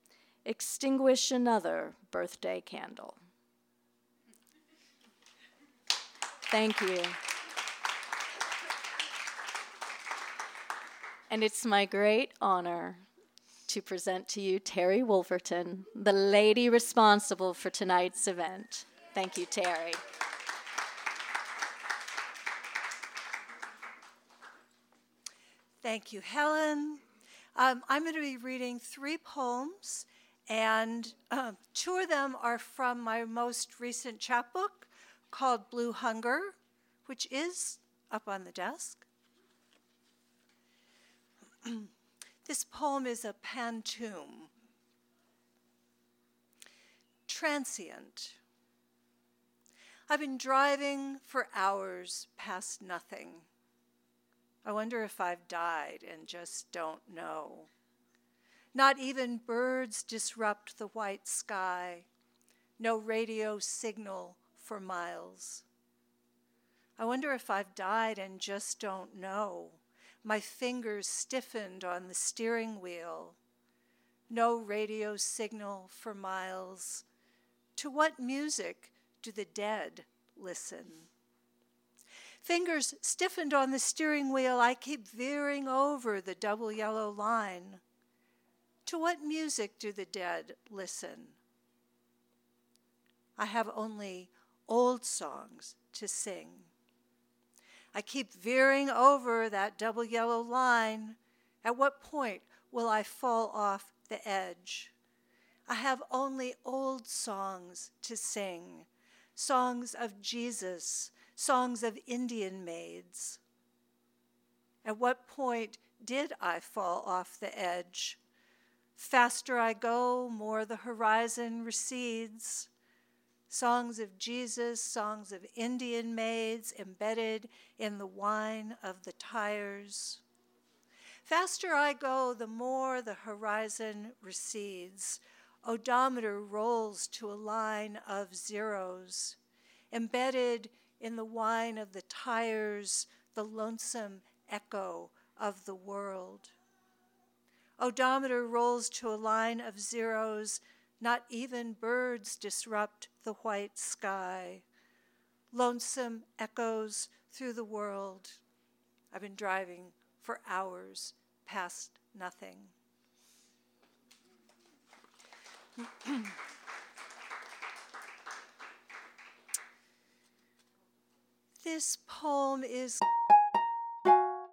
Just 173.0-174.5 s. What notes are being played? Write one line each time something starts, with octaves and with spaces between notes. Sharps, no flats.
A#5
G#5
A#5
F#4 F5 G#5